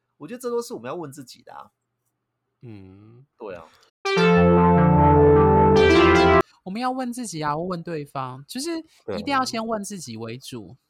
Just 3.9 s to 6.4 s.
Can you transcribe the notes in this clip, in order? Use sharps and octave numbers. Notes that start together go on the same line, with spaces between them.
G4
F3 A4
F2
F3
D3
E2
E2
G3
E2
F2 G4
E4
F2 F4
F2 E4